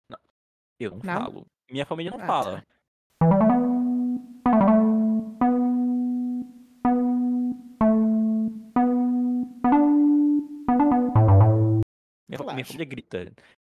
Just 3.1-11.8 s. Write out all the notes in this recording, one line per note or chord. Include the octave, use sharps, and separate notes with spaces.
E3
G3
A3
B3
B3
A3
G3
A3
B3
B3
A3
B3
B3
D4
B3
D4
B3
A2
G2
A2